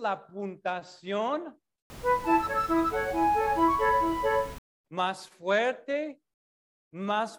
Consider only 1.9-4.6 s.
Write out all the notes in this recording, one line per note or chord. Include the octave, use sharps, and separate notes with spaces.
B4
E4 A5
E6
A4 C#5
E6
E4 E6
D#6
E6
A4 C#5 F#5
E4 G#5
A4 C#5
E4 B5
C#6
A4 C#5 B5
E4
A4 C#5